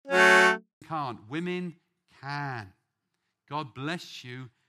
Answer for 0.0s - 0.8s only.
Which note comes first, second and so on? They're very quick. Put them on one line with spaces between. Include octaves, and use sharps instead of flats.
C#4 F#3 A3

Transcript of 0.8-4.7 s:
can't. Women can. God bless you